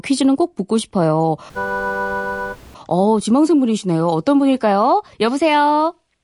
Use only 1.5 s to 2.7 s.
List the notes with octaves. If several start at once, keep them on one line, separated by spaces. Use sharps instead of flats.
G3 B4